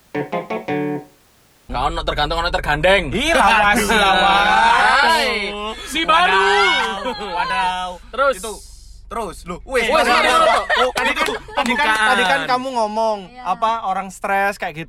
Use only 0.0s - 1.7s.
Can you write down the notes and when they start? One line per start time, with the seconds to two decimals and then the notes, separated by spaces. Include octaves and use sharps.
0.15 D3 F#3
0.32 F3 G#3
0.50 F#3 A3
0.68 D3 F#3